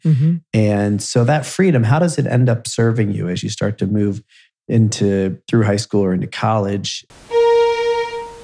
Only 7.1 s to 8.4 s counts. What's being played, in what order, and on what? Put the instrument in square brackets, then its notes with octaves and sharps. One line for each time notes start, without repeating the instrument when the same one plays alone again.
[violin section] A#4